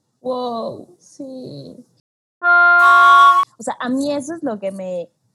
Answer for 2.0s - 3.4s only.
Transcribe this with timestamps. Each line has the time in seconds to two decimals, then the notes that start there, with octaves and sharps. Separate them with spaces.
2.43 F4
2.80 C#6